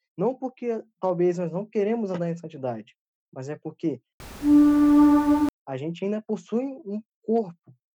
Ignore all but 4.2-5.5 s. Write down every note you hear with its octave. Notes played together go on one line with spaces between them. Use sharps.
D4